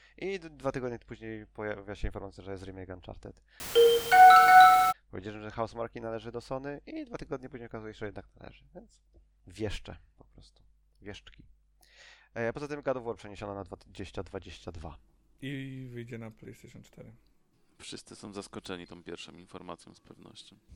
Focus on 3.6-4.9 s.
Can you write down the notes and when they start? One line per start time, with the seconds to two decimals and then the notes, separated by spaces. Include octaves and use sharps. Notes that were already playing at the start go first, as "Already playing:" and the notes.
3.75 A#4
4.12 F#5 F#6
4.30 E6
4.36 F#6
4.48 F#5
4.61 E6